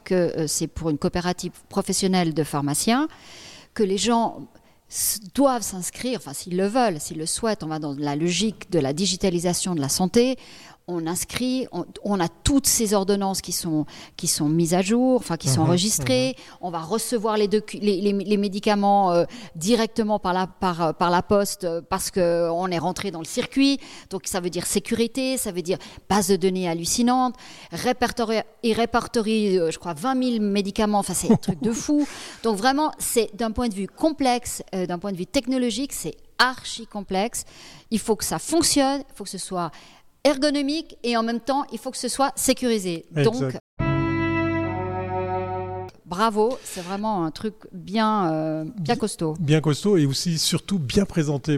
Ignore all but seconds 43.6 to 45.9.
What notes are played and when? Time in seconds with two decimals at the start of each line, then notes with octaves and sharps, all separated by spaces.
43.80 G1 C#3 G#3 E4
44.67 F#3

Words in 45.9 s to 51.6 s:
bravo, c'est vraiment un truc bien, euh, bien costaud. Bien costaud et aussi, surtout, bien présenté.